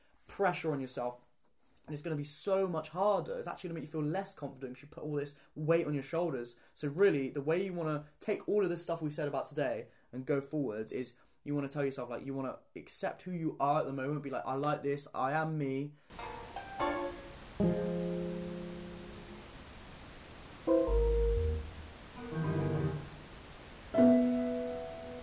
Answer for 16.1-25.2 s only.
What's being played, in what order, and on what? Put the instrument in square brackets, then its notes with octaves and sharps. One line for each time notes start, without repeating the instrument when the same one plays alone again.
[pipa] B2 A#3
G5
[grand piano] D4 F4 C#5 [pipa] A4 D5
[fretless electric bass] F3 G#3
[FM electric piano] E4 B4 C5
[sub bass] G#1 [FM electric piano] A#4
[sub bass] D#2
[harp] B3 A#4 F#5
D#3 E3 G6
G1 D3 G3 D#4 B4 G6
G#4 A#4 F#5
A#1 E2 D#4 G4
[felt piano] B3 E5